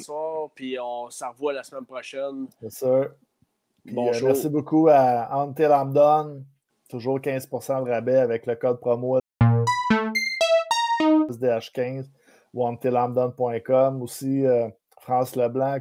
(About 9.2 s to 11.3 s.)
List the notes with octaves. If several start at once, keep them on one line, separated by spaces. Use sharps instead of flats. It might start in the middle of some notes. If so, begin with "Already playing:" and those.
A#2
B5
A3
C7
E5
A#5
D#4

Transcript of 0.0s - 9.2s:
soir, Puis on s'en revoit la semaine prochaine. C'est ça. Puis, Bon euh, show. merci beaucoup à Until I'm Done. Toujours 15% de rabais avec le code promo